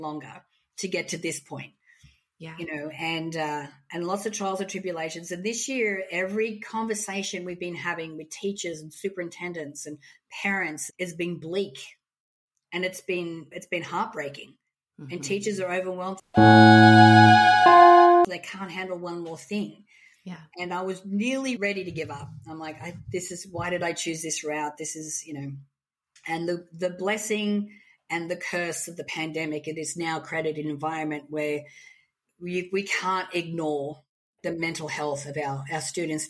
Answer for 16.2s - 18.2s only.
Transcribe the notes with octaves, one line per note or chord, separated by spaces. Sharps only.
A2 F#5 G#5
F4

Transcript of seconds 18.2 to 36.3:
they can't handle one more thing. Yeah. And I was nearly ready to give up. I'm like, I, this is why did I choose this route? This is you know, and the the blessing and the curse of the pandemic. It is now created an environment where we we can't ignore the mental health of our our students